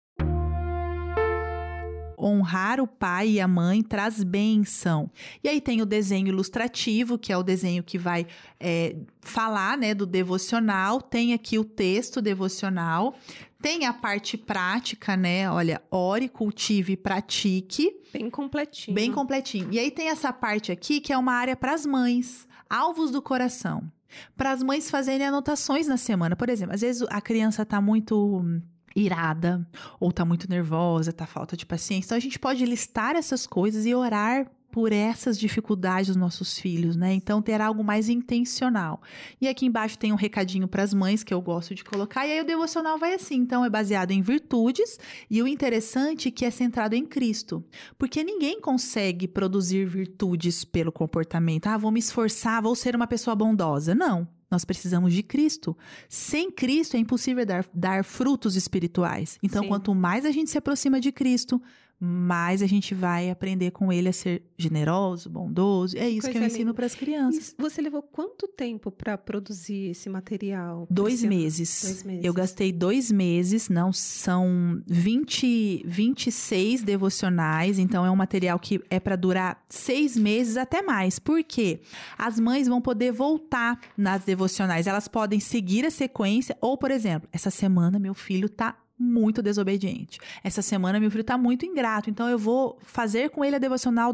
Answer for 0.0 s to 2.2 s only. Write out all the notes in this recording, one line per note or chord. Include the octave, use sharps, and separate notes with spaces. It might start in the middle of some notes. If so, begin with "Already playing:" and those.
D#2 F4
A4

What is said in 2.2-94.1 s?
Honrar o pai e a mãe traz bênção. E aí tem o desenho ilustrativo, que é o desenho que vai é, falar, né, do devocional. Tem aqui o texto devocional. Tem a parte prática, né? Olha, ore, cultive e pratique. Bem completinho. Bem completinho. E aí tem essa parte aqui que é uma área para as mães, alvos do coração. Para as mães fazerem anotações na semana. Por exemplo, às vezes a criança tá muito irada ou tá muito nervosa, tá falta de paciência. Então a gente pode listar essas coisas e orar por essas dificuldades dos nossos filhos, né? Então ter algo mais intencional. E aqui embaixo tem um recadinho para as mães que eu gosto de colocar, e aí o devocional vai assim, então é baseado em virtudes, e o interessante é que é centrado em Cristo. Porque ninguém consegue produzir virtudes pelo comportamento. Ah, vou me esforçar, vou ser uma pessoa bondosa. Não. Nós precisamos de Cristo. Sem Cristo é impossível dar, dar frutos espirituais. Então, Sim. quanto mais a gente se aproxima de Cristo, mais a gente vai aprender com ele a ser generoso, bondoso. É isso Coisa que eu ensino para as crianças. você levou quanto tempo para produzir esse material? Dois meses. dois meses. Eu gastei dois meses, não são 20, 26 devocionais, então é um material que é para durar seis meses até mais. Por quê? As mães vão poder voltar nas devocionais, elas podem seguir a sequência, ou, por exemplo, essa semana meu filho tá muito desobediente. Essa semana meu filho tá muito ingrato, então eu vou fazer com ele a devocional